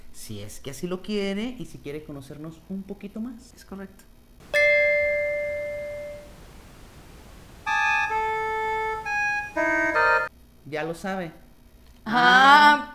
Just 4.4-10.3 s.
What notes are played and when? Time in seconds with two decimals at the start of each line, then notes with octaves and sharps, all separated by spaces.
4.54 D5 A6 C7
7.67 G#5 A5 D6 D#6
8.10 A4
9.06 G#5
9.56 D#4 E4
9.95 A#4 C5 D5 D#5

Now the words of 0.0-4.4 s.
si es que así lo quiere y si quiere conocernos un poquito más. Es correcto.